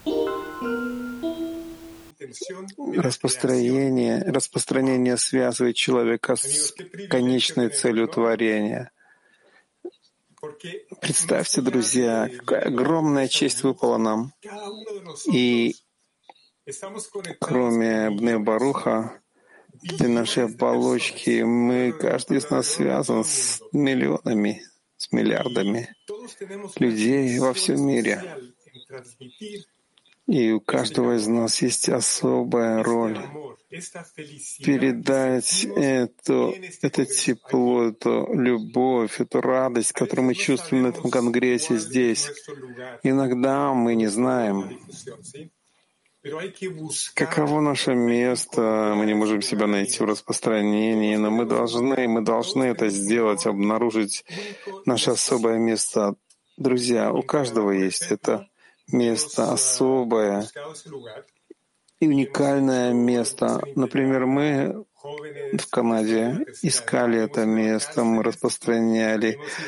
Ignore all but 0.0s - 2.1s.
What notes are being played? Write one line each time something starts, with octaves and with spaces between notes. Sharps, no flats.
D#4 F4 G4 A#4
C6 E6 F#6
B3 A#4 F6
E4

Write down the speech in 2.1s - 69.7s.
Распространение, распространение связывает человека с конечной целью творения. Представьте, друзья, какая огромная честь выпала нам. И кроме Бне Баруха, эти наши оболочки, мы, каждый из нас связан с миллионами, с миллиардами людей во всем мире. И у каждого из нас есть особая роль передать эту, это тепло, эту любовь, эту радость, которую мы чувствуем на этом конгрессе здесь. Иногда мы не знаем, Каково наше место? Мы не можем себя найти в распространении, но мы должны, мы должны это сделать, обнаружить наше особое место. Друзья, у каждого есть это место особое и уникальное место. Например, мы в Канаде искали это место, мы распространяли